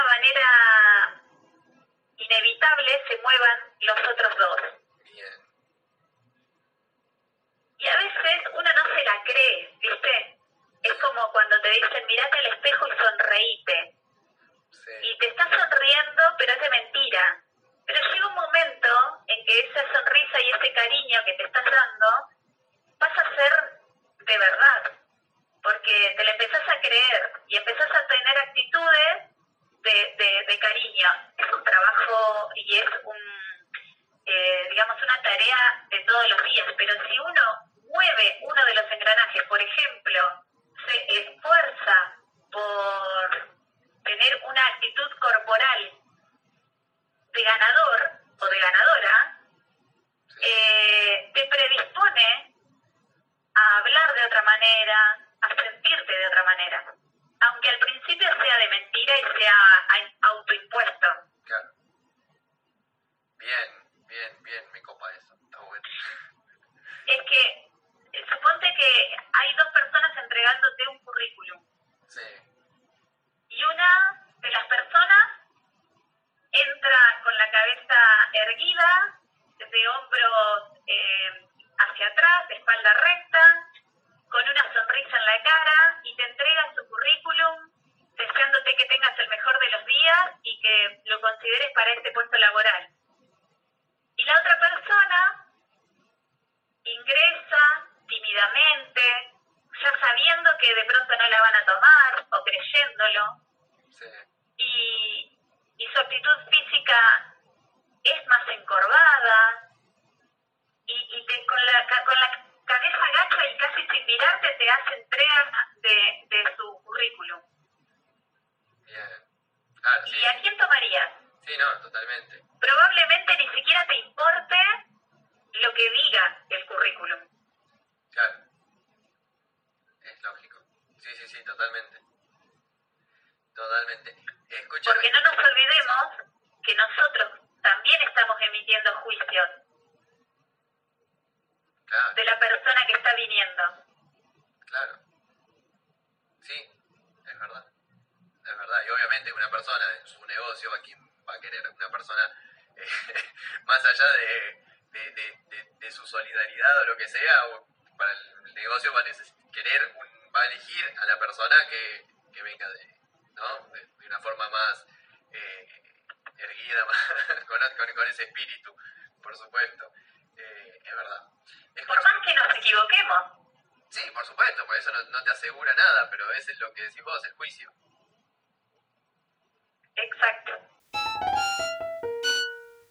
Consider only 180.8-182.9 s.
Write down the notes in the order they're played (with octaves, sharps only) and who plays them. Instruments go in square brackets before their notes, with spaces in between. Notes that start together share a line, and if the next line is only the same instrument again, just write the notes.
[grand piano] G#5 [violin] E6
[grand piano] A5
G#5
F#5
G5
G#5
[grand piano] G5 [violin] F6
[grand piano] E5
E5
A#4
[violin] F#6